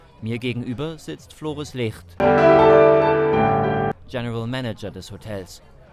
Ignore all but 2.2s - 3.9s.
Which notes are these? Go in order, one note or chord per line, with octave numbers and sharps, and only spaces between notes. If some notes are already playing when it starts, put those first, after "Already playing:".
Already playing: E2 D3 G3 D4 G4 G5
E4 E5
G4 G5
A4 A5
D5 D6
A4 A5
A1 G2 D3 G4 G5
G4 G5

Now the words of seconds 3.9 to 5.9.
General Manager des Hotels.